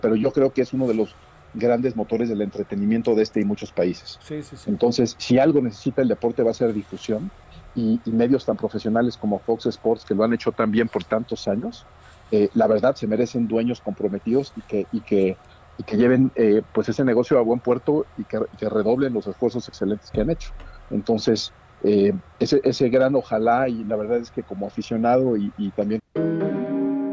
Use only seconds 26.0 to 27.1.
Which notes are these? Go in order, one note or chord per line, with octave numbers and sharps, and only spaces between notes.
E3 G#3 D#4
D#3 G3 D#4
C#4
B3
C#4